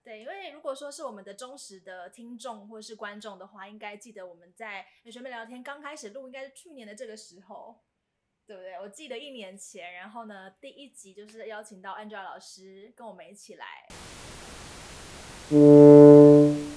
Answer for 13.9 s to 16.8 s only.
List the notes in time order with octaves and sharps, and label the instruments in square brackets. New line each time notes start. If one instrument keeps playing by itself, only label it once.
[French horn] D3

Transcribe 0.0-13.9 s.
对，因为如果说是我们的忠实的听众或是观众的话，应该记得我们在学妹聊天刚开始录，应该是去年的这个时候。对不对？我记得一年前，然后呢，第一集就是邀请到 Angela 老师跟我们一起来